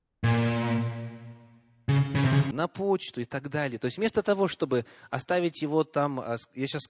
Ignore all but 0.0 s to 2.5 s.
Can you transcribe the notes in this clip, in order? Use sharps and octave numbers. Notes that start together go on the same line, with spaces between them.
A#2
C#3
C#3
C3
C#3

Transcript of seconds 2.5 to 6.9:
на почту и так далее. То есть вместо того, чтобы оставить его там, а, я сейчас